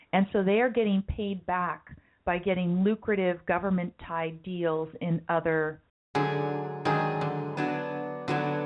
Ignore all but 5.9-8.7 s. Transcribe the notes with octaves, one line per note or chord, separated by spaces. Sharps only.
G#2 D3 F#3 D4 G#4
G#2 D#3 F#3 D4 G#4
D3
F#3 B3 D4 F#4
D3 F#3 B3 D4 F#4